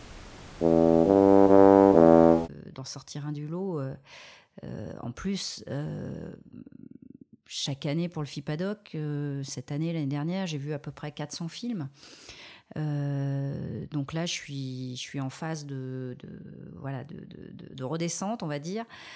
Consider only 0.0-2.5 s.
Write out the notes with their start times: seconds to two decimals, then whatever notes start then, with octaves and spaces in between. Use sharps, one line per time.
0.62 E2
1.05 G2
1.49 G2
1.94 E2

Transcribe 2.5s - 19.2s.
d'en sortir un du lot. Euh, en plus, chaque année pour le FIPADOC, cette année, l'année dernière, j'ai vu à peu près 400 films. Euh, donc là, je suis, en phase de, redescente, on va dire.